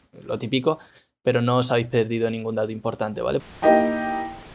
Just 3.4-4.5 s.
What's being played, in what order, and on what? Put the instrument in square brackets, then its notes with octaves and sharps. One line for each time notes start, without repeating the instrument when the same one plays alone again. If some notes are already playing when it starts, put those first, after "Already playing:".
[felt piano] A#3 D#4 E4 G4 D#5 G5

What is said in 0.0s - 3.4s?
lo típico, pero no os habéis perdido ningún dato importante, ¿vale?